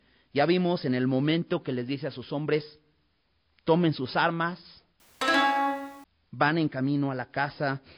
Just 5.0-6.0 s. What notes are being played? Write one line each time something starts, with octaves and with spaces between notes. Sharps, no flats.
C4
E4
C#4